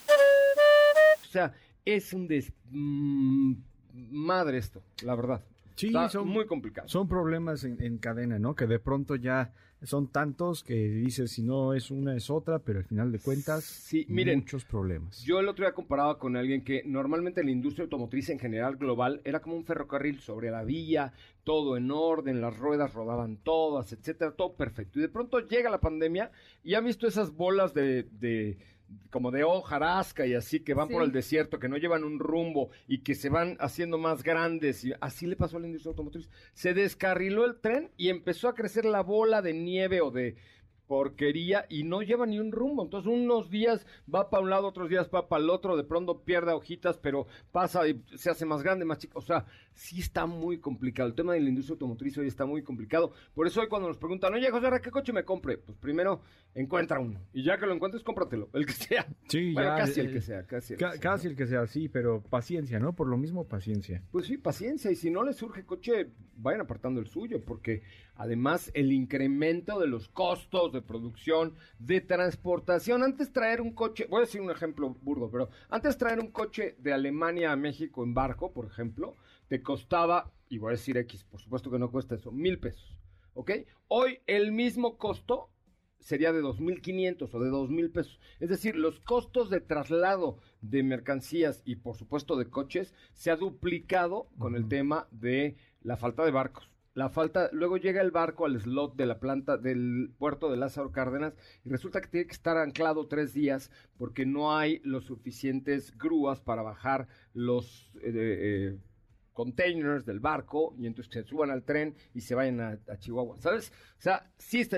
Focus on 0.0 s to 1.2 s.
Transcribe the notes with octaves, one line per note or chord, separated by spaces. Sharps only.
D5
C#5
D5
D#5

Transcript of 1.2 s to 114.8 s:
O sea, es un des... Mm, madre esto, la verdad. Sí, son muy complicados. Son problemas en, cadena, ¿no? Que de pronto ya son tantos que dices si no es una es otra, pero al final de cuentas, sí, miren, muchos problemas. Yo el otro día comparaba con alguien que normalmente la industria automotriz en general global era como un ferrocarril sobre la vía, todo en orden, las ruedas rodaban todas, etcétera, todo perfecto. Y de pronto llega la pandemia y ha visto esas bolas de como de hojarasca y así que van por el desierto, que no llevan un rumbo y que se van haciendo más grandes. Y así le pasó a la industria automotriz. Se descarriló el tren y empezó a crecer la bola de nieve o de porquería y no lleva ni un rumbo. Entonces, unos días va para un lado, otros días va para el otro, de pronto pierde hojitas, pero pasa y se hace más grande, más chico. O sea, sí está muy complicado. El tema de la industria automotriz hoy está muy complicado. Por eso hoy cuando nos preguntan, oye, José, ¿qué coche me compre? Pues primero, encuentra uno. Y ya que lo encuentres, cómpratelo, el que sea. Sí, Bueno, ya, casi eh, el que sea, casi el Ca- que sea, casi el que sea, sí, pero paciencia, ¿no? Por lo mismo, paciencia. Pues sí, paciencia. Y si no les surge coche, vayan apartando el suyo, porque además el incremento de los costos de producción, de transportación. Antes traer un coche, voy a decir un ejemplo burdo, pero antes traer un coche de Alemania a México en barco, por ejemplo, te costaba, y voy a decir X, por supuesto que no cuesta eso, mil pesos. ¿Ok? Hoy el mismo costo sería de 2.500 o de 2.000 pesos. Es decir, los costos de traslado de mercancías y por supuesto de coches se ha duplicado con el tema de la falta de barcos. La falta, luego llega el barco al slot de la planta del puerto de Lázaro Cárdenas y resulta que tiene que estar anclado tres días porque no hay los suficientes grúas para bajar los eh, eh, containers del barco y entonces se suban al tren y se vayan a, Chihuahua, ¿sabes? O sea, sí está